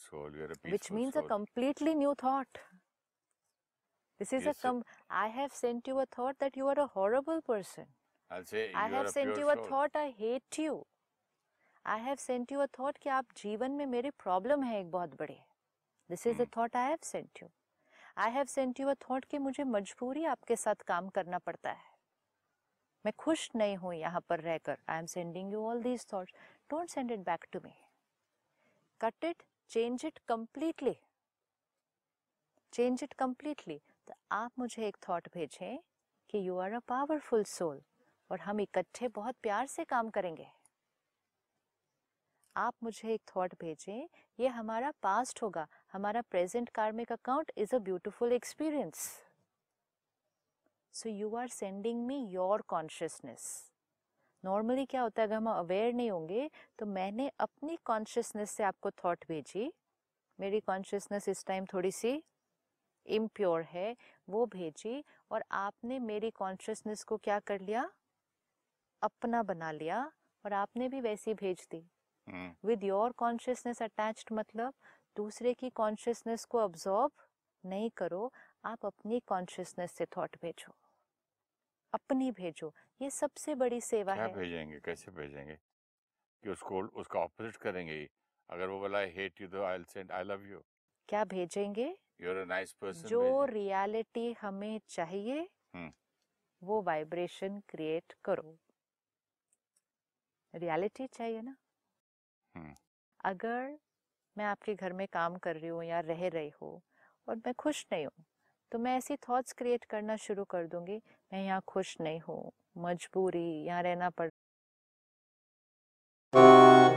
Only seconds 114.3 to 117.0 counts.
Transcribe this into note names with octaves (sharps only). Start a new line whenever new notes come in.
C3 D#3 F#4 C#6